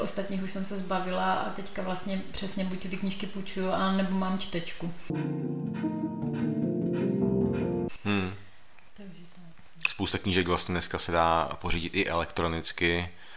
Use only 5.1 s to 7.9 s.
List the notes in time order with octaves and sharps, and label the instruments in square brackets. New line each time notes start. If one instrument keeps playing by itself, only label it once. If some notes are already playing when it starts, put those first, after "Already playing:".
Already playing: [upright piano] D3 F3 [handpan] D#3
[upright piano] C4
F3
A2
D#4
D#4
[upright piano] A#2 [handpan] D3
[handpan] D#3 [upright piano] A3
[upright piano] A#2 [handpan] F3
[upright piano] C3 [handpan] F3
[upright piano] C3 [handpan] G3
[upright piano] C2
[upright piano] F2 [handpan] A#3
[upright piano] F2